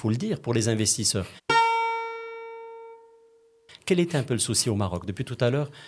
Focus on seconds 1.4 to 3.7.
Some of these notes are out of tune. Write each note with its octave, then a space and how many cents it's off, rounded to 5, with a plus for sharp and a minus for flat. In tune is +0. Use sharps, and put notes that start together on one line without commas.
A#4 -35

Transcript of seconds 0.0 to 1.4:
faut le dire pour les investisseurs.